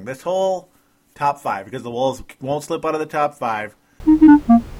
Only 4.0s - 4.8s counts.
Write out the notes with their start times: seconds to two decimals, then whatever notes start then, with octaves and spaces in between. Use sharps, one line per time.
4.07 D#4
4.22 D#4
4.28 D4
4.49 A#3